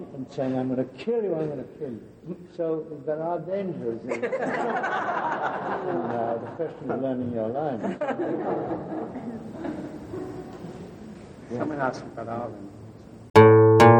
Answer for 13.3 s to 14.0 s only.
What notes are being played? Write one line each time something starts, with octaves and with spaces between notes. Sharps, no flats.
A2
A#2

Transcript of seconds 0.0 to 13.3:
and saying, I'm going to kill you, I'm going to kill you. So there are dangers in, in uh, the question of learning your lines. Someone asked about Arvin.